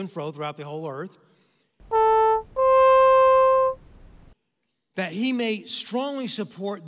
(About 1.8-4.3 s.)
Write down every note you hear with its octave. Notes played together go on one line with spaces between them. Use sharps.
A4
C5